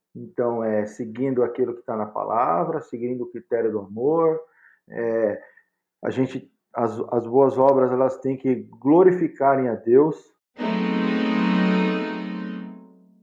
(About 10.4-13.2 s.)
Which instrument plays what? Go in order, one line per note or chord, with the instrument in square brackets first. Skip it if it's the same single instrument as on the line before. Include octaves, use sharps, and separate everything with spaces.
[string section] F#3 G#3 A3 B3 C4 D#4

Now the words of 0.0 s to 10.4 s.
Então, é seguindo aquilo que está na palavra, seguindo o critério do amor, é, a gente, as, as boas obras elas têm que glorificarem a Deus.